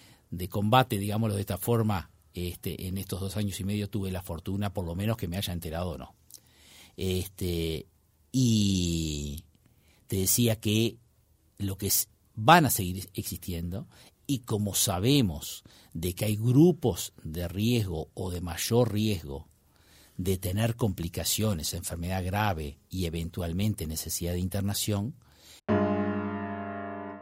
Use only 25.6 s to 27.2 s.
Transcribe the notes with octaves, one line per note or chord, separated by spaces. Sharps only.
G2 G#3 F4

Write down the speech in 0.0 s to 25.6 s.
de combate, digámoslo de esta forma, este, en estos dos años y medio tuve la fortuna, por lo menos, que me haya enterado o no. Este, y te decía que lo que van a seguir existiendo, y como sabemos de que hay grupos de riesgo o de mayor riesgo de tener complicaciones, enfermedad grave y eventualmente necesidad de internación,